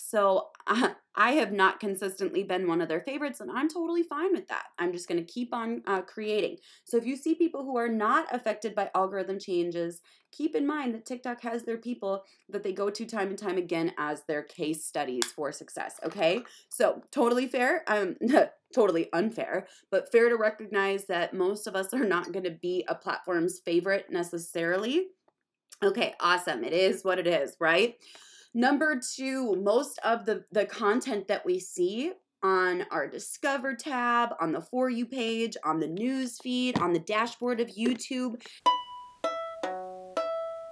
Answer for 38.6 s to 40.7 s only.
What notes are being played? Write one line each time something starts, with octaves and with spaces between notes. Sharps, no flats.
B5
E5
F#3
E5